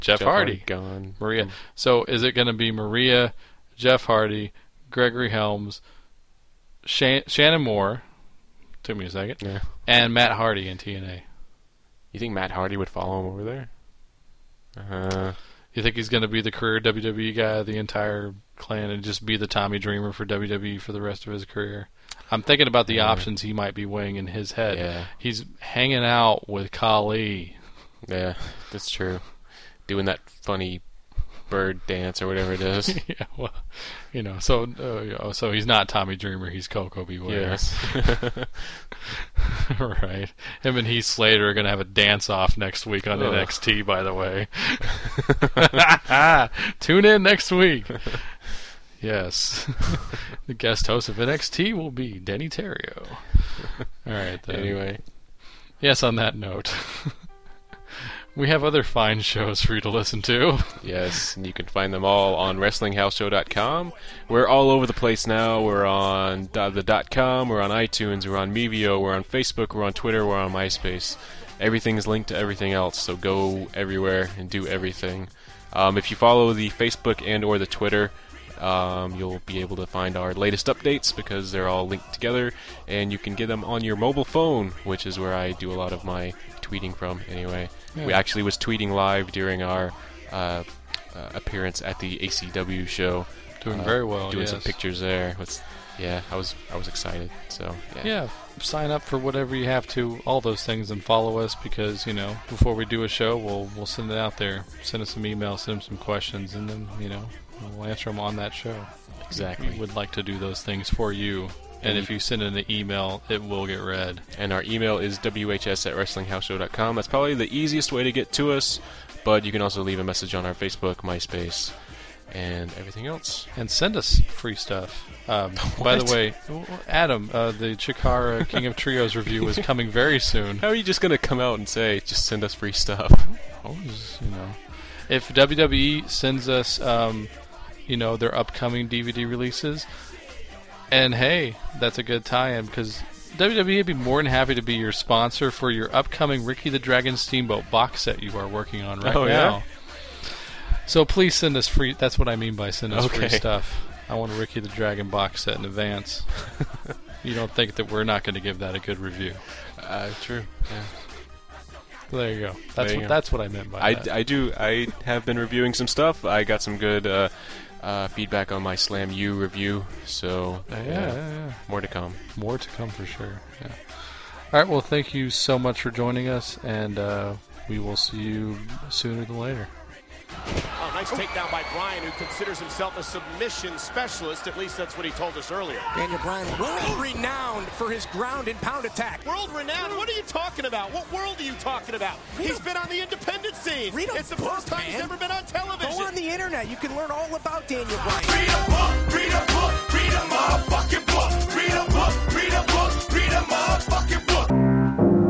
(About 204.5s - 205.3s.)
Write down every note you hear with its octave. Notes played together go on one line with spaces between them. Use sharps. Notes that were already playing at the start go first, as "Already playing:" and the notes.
Already playing: C2 C3 G3
A1 G2 F3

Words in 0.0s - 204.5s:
Jeff, Hardy, gone. Maria. So is it going to be Maria, Jeff Hardy, Gregory Helms, Shan- Shannon Moore? Took me a second. Yeah. And Matt Hardy in TNA. You think Matt Hardy would follow him over there? Uh, You think he's going to be the career WWE guy the entire clan and just be the Tommy Dreamer for WWE for the rest of his career? I'm thinking about the Yeah. options he might be weighing in his head. Yeah. He's hanging out with Kali. yeah, that's true. Doing that funny bird dance or whatever it is. yeah, well, you know, so uh, so he's not Tommy Dreamer. He's Koko B. Ware. yes. right. Him and Heath Slater are going to have a dance off next week on Ugh. NXT. By the way, tune in next week. Yes, the guest host of NXT will be Deney Terrio. All right. Then. anyway, Yes. On that note. We have other fine shows for you to listen to. yes, and you can find them all on WrestlingHouseShow.com. We're all over the place now. We're on the dot .com. We're on iTunes. We're on Mevio. We're on Facebook. We're on Twitter. We're on MySpace. Everything is linked to everything else, so go everywhere and do everything. Um, if you follow the Facebook and or the Twitter, um, you'll be able to find our latest updates because they're all linked together, and you can get them on your mobile phone, which is where I do a lot of my tweeting from. Anyway, we actually was tweeting live during our uh, uh, appearance at the ACW show. Doing Uh, very well, Doing some pictures there. With, yeah, I was I was excited. So yeah. Yeah, sign up for whatever you have to, all those things, and follow us because you know before we do a show, we'll we'll send it out there. Send us some emails, send them some questions, and then you know we'll answer them on that show. exactly. We would like to do those things for you, and if you send in an email, it will get read. And our email is whs at wrestlinghouseshow.com. That's probably the easiest way to get to us, but you can also leave a message on our Facebook, MySpace, and everything else. And send us free stuff. Um, by the way, Adam, uh, the Chikara King of Trios review is coming very soon. How are you just going to come out and say, just send us free stuff? Oh, you know, if WWE sends us, um, you know, their upcoming DVD releases, and hey, that's a good tie-in because WWE would be more than happy to be your sponsor for your upcoming Ricky the Dragon Steamboat box set you are working on right Oh, yeah? now. So please send us free. That's what I mean by send us free stuff. I want a Ricky the Dragon box set in advance. you don't think that we're not going to give that a good review? Uh, true. Yeah. There you go. That's you what go. that's what I meant by I, that. I do. I have been reviewing some stuff. I got some good uh, uh, feedback on my Slam U review, so yeah, yeah, yeah. more to come. More to come for sure. Yeah. All right. Well, thank you so much for joining us, and uh, we will see you sooner than later. Oh, nice takedown by Bryan, who considers himself a submission specialist. At least that's what he told us earlier. Daniel Bryan, world renowned for his ground and pound attack. World renowned? What are you talking about? What world are you talking about? Read He's a- been on the independent scene. Read a it's the book, first time he's ever been on television. Go on the internet. You can learn all about Daniel Bryan. Read a book, read a book, read a motherfucking book. Read a book, read a book, read a motherfucking book.